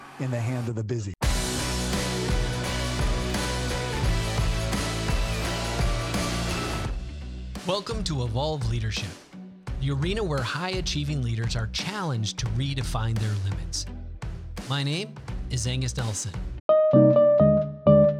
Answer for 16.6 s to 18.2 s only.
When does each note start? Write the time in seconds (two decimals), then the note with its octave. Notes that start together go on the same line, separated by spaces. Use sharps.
16.69 D#5
16.93 C3 G3 A#3 D#4 D5
17.16 D5
17.40 D#2 D3 G#3 D#5
17.87 D#2 D3 G#3 D5